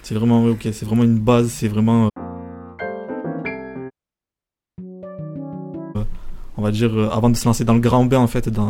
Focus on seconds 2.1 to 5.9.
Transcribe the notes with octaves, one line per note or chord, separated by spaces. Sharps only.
F2 A#3
G3 A3 C5 F5 G6 C7
B3 C4 D#4 A4
D#3 E3 A#3 C4 C#4
C2 A4 G#6 C7 D7
C3
F#3
D5
D#3
C#4
F#3
E4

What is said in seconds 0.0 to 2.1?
C'est vraiment, ok, c'est vraiment une base. C'est vraiment.